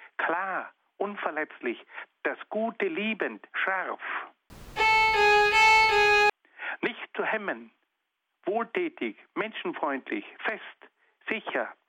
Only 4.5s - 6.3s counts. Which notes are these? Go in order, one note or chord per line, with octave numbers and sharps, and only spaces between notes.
A4
G#4
A4
G#4